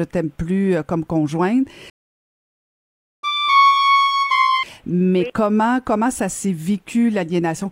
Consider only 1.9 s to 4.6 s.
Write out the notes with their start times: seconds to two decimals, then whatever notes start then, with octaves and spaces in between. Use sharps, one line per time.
3.24 D6
3.49 C#6
4.31 C6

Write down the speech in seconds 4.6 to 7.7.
mais comment comment ça s'est vécu l'aliénation?